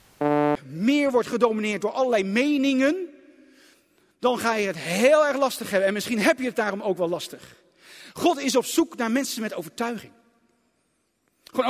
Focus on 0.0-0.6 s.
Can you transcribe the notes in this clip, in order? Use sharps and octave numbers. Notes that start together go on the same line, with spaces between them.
D3